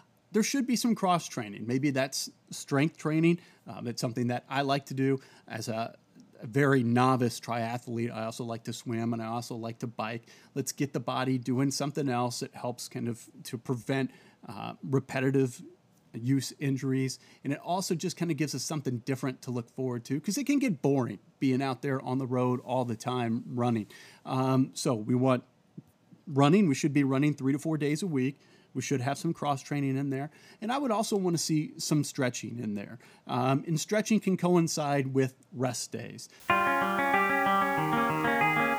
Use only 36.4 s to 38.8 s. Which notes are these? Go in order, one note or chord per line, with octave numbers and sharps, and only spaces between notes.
G3 F4
C#4
G3
C#4
G3 G4
C#4
G3
C#4
D#3
A#3 C#4
D#3
A#3 C#4
D#3 G#4
A#3 C#4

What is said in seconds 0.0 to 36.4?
there should be some cross training. Maybe that's strength training. Um, it's something that I like to do as a, very novice triathlete. I also like to swim and I also like to bike. Let's get the body doing something else that helps kind of to prevent uh, repetitive use injuries. And it also just kind of gives us something different to look forward to because it can get boring being out there on the road all the time running. Um, so we want running. We should be running three to four days a week. We should have some cross training in there. And I would also want to see some stretching in there. Um, and stretching can coincide with rest days.